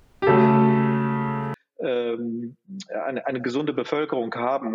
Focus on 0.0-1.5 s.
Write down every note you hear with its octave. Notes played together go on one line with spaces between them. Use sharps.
G4
C#3 F#3 A3 A4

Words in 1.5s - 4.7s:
ähm, eine, eine gesunde Bevölkerung haben.